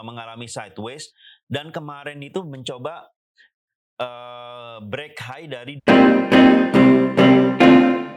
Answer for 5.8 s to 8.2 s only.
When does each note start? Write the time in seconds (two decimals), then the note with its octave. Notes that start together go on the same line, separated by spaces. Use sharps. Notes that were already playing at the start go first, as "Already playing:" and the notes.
5.88 A#2 G3 C4 D#4
6.32 A#2 G3 C4 D#4
6.74 C2 C3 G3 C4
7.17 C2 C3 G3 C4
7.60 D3 A3 C4 F4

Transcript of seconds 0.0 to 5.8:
mengalami sideways dan kemarin itu mencoba uh, break high dari